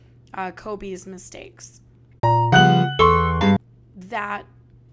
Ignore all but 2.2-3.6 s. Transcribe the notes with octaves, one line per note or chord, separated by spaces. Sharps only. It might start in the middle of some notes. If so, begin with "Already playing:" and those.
A#2 A#5
C#3 F3 G3 B3 F#5 F#6 F#7
E2 A4 C6 C#6 G7
G2 G#3 F5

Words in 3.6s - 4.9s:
That